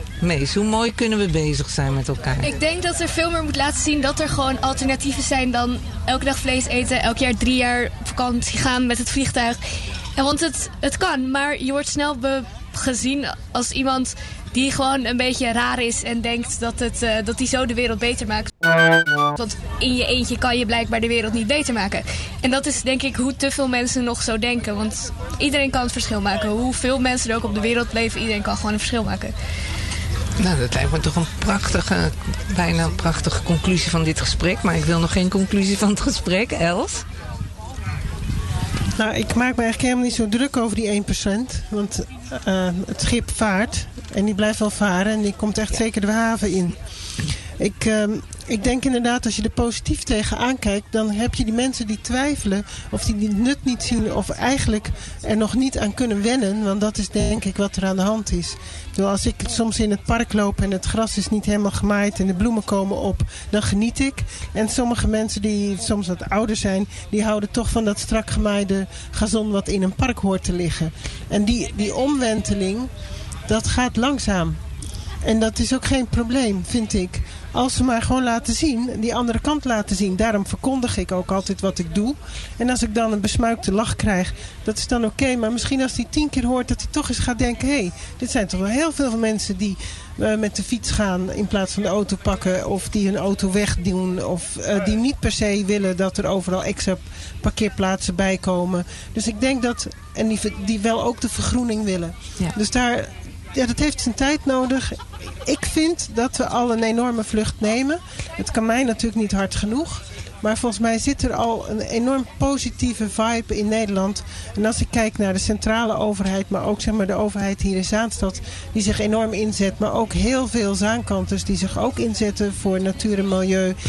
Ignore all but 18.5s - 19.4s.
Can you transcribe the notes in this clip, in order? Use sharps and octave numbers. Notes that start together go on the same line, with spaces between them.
E3 F#6
G6
G6
D3 F#6
D6